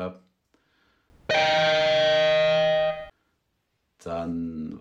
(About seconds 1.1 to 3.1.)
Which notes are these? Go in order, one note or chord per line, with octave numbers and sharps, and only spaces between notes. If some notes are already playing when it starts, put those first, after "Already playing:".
D#5 G5